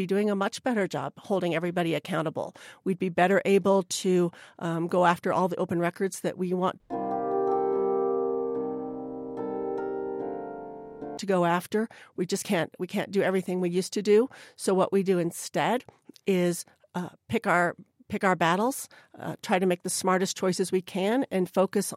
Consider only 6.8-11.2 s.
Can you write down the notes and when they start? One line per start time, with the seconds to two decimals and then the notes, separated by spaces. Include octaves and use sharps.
6.90 C3 D#3 G3 F4
7.11 G4
7.31 G4
7.47 G4 A4
7.73 C3 D#3 G3
8.55 C3 D#3 G3
9.37 C3 D#3 G3 A4
9.78 A#4
10.19 D3 F3 A3
11.01 D3 F3 A3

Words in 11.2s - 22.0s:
to go after. We just can't. We can't do everything we used to do. So, what we do instead is uh, pick our pick our battles, uh, try to make the smartest choices we can, and focus